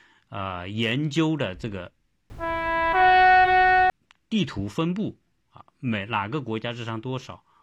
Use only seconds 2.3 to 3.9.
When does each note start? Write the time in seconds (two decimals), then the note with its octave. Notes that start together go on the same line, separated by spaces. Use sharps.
2.41 E4
2.94 F#4
3.46 F#4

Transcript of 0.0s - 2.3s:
呃研究的这个